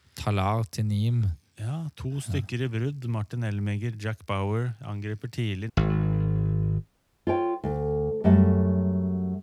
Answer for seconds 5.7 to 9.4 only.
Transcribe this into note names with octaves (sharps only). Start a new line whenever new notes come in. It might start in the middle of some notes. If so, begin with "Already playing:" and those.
G#1
F4 C#5 G5
D2
F#2 F#3 G3 A3 F#5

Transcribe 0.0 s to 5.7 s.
Talar til Nim. Ja, To stykker i brudd. Martin Elmiger, Jack Bauer angriper tidlig.